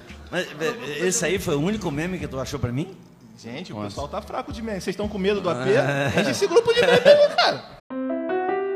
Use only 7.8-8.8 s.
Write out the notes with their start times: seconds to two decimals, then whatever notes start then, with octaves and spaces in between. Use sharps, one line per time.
7.90 C4
8.09 E4
8.29 F#4
8.49 G4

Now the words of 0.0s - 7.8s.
Mas é, esse aí foi o único meme que tu achou pra mim? Gente, o Nossa. pessoal tá fraco de meme. Vocês estão com medo do AP? Enche esse grupo de meme cara.